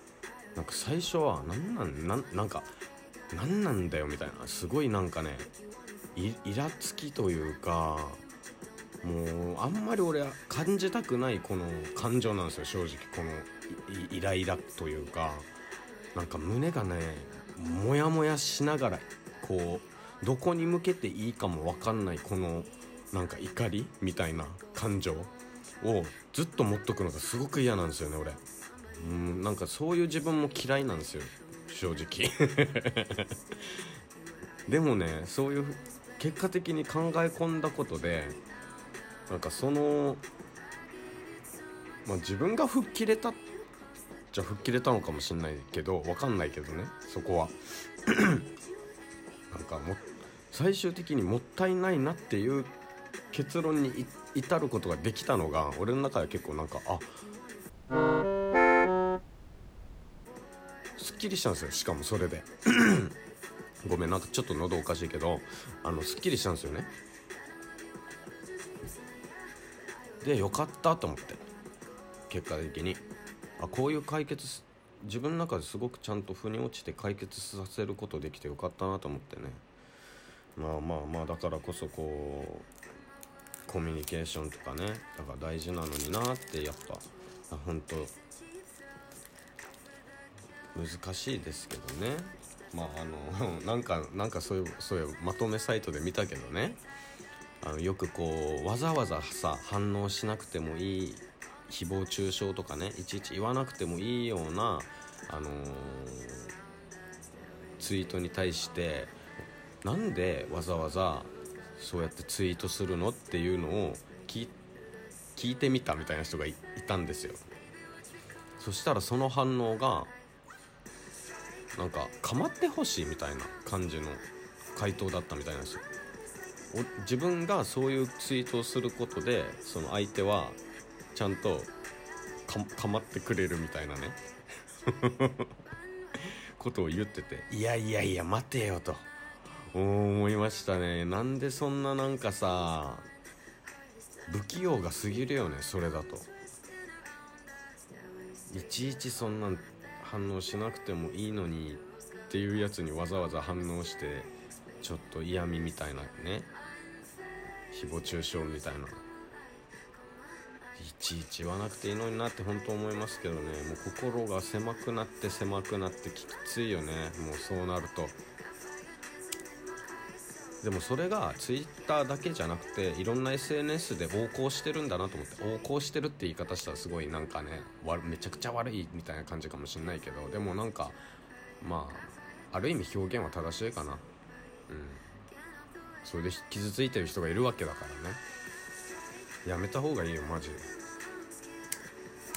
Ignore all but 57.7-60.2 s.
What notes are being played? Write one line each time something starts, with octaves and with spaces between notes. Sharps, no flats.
C3 D#3
G3
C4 F4 A4
F#3